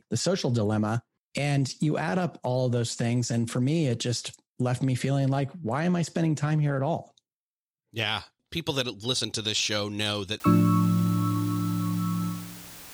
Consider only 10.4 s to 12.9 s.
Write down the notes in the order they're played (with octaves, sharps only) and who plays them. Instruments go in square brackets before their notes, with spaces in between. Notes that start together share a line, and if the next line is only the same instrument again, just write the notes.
[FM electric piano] A2 F3 D4 C#6 E6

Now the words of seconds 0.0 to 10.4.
The Social Dilemma. And you add up all those things. And for me, it just left me feeling like, why am I spending time here at all? Yeah. People that listen to this show know that